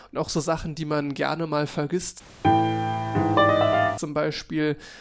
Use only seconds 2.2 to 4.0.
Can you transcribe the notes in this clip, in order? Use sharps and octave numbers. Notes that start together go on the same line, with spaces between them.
A2 E3 G5
G#2 E3
D5
D#5
E5
F5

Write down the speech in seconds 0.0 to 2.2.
und auch so Sachen, die man gerne mal vergisst.